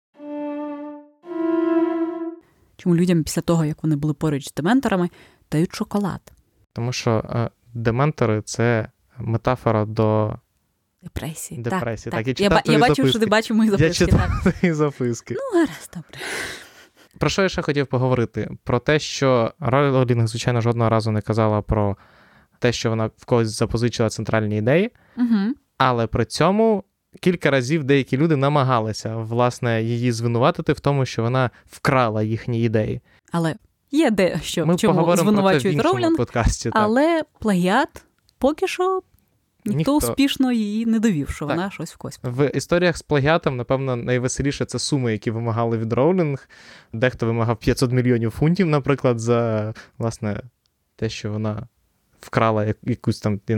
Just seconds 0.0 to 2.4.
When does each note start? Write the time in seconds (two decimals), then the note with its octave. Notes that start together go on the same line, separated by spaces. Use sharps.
0.19 D4
1.28 E4 F4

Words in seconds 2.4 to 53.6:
чому людям після того, як вони були поруч з дементорами, дають шоколад? Тому що е, дементори це метафора до депресії. Депресії. Так, так. Я, я, я бачив, що ти бачив мої записки. Я читав твої записки. Ну, гаразд, добре. Про що я ще хотів поговорити? Про те, що Ролінг, звичайно, жодного разу не казала про те, що вона в когось запозичила центральні ідеї, угу. але при цьому кілька разів деякі люди намагалися власне її звинуватити в тому, що вона вкрала їхні ідеї. Але є де що Ми чому звинувачують Роулінг, подкасті, так. але плагіат поки що Ніхто, Ніхто успішно її не довів, що так. вона щось в когось. В історіях з плагіатом, напевно, найвеселіше це суми, які вимагали від Роулінг. Дехто вимагав 500 мільйонів фунтів, наприклад, за власне те, що вона вкрала якусь там